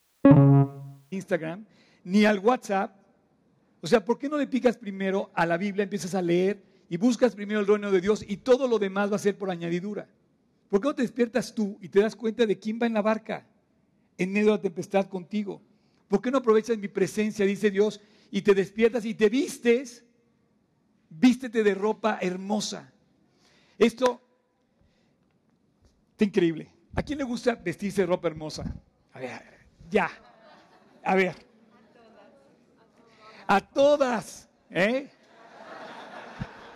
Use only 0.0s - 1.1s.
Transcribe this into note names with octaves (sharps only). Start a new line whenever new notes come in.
C#4
D3
C#3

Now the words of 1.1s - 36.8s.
Instagram, ni al WhatsApp. O sea, ¿por qué no le picas primero a la Biblia, empiezas a leer y buscas primero el reino de Dios y todo lo demás va a ser por añadidura? ¿Por qué no te despiertas tú y te das cuenta de quién va en la barca en medio de la tempestad contigo? ¿Por qué no aprovechas mi presencia, dice Dios, y te despiertas y te vistes? Vístete de ropa hermosa. Esto está increíble. ¿A quién le gusta vestirse de ropa hermosa? A ver, ya. A ver. A todas. ¿Eh?